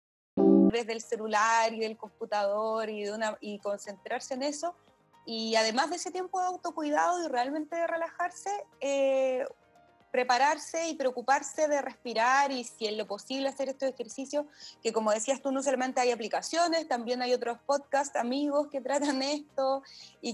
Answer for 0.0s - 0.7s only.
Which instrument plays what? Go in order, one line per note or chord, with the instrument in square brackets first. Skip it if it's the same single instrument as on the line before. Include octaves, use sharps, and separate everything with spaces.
[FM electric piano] G3 C#4 E4 G4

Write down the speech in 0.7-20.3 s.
vez del celular y del computador y, de una, y concentrarse en eso, y además de ese tiempo de autocuidado y realmente de relajarse, eh, prepararse y preocuparse de respirar y si es lo posible hacer estos ejercicios, que como decías tú, no solamente hay aplicaciones, también hay otros podcasts, amigos que tratan esto y